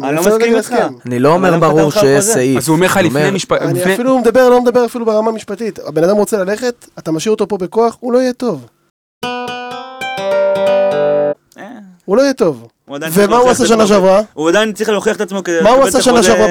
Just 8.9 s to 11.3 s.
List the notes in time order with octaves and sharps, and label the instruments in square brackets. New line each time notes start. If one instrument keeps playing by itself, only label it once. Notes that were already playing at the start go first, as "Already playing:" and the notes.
[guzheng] B3
B3
C4
G5
G3
A#4
G3
B3
D3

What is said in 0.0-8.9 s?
אני לא מסכים איתך. אני לא אומר ברור שיש? סעיף. אז הוא אומר לך אני לפני משפט... אני אפילו מדבר, לא מדבר אפילו ברמה המשפטית. הבן אדם רוצה ללכת, אתה משאיר אותו פה בכוח, הוא לא יהיה טוב.